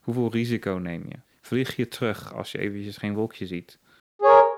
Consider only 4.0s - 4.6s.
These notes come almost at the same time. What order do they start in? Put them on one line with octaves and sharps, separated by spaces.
G#4 C#5 A#4